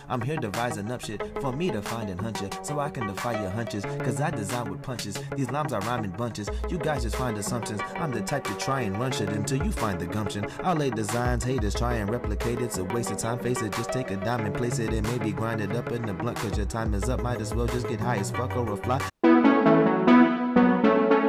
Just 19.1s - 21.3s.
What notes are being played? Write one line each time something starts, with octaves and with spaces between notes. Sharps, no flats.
B3 E4
A3 C#4
E3 A3
F#3
B3 E4
F#3 B3
A3 C#4
A3 C#4